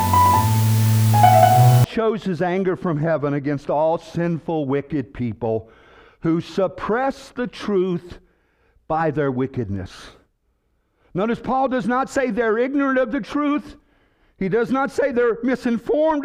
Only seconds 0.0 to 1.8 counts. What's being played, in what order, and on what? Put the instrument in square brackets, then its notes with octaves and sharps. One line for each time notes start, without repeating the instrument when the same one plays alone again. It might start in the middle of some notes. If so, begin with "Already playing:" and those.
Already playing: [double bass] F#2 [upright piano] A5 B5
[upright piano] B5
B5
[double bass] A2 [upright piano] A5
[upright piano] G#5
F#5
E5
F#5
[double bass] B2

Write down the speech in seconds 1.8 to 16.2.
shows his anger from heaven against all sinful, wicked people who suppress the truth by their wickedness. Notice Paul does not say they're ignorant of the truth. He does not say they're misinformed